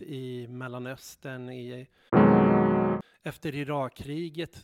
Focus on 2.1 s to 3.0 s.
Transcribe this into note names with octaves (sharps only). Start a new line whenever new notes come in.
F2 B2 D#3 F#3 G#3